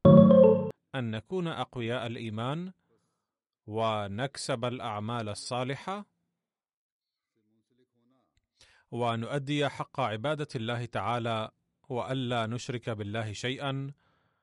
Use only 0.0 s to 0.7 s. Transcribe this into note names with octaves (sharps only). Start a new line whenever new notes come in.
G#2 D#3 F#3 A3 C#5
C#5
C5
A4